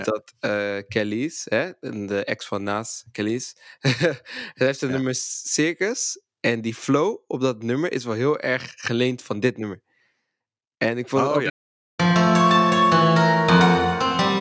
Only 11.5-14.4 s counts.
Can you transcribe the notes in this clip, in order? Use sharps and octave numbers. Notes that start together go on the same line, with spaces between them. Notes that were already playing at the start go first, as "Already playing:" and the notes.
F3
A3
C#5
A5
C#5
E3
A#4
F2
F#5
C4
G3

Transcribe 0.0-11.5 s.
dat eh Kelly's, hè, de ex van Naas, Kelly's. Hij heeft een Ja. nummer Circus. En die flow op dat nummer is wel heel erg geleend van dit nummer. En ik vond het Oh, ook ja?